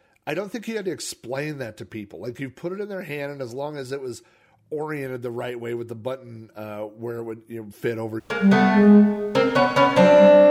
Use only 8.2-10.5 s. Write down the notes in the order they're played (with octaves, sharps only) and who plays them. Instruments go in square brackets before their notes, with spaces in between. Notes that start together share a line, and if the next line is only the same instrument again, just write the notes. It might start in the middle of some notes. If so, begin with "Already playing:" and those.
[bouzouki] G#3 A#3
[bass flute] G3
[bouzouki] A3 B3
[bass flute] G#3
[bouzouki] A#3 C4
B3 C#4
B3 C#4
[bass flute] F#3 [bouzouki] C4 D4
[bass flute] G3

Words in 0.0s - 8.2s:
I don't think you had to explain that to people. Like you put it in their hand, and as long as it was oriented the right way with the button uh, where it would you know, fit over